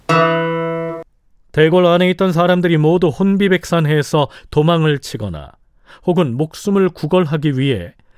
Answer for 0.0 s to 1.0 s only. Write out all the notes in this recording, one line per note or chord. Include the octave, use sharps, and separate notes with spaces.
E3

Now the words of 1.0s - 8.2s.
대궐 안에 있던 사람들이 모두 혼비백산해서 도망을 치거나 혹은 목숨을 구걸하기 위해